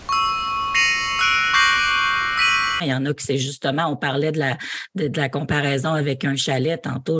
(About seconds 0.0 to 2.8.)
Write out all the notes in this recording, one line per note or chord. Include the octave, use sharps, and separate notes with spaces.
C#6 E6
A#6 C7 C#7 D#7 F7 F#7
E6 F#6 D7
C#6 D6 G6 A#6 C7 F#7
E6 B6 D#7 F#7